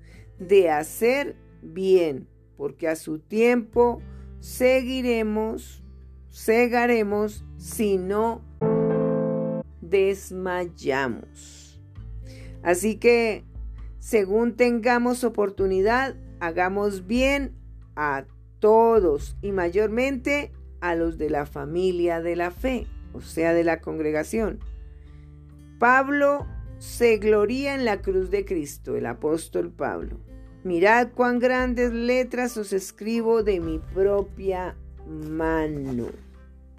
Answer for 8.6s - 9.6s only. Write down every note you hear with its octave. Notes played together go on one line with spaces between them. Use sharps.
E3 A3 C4 A4
C4 C5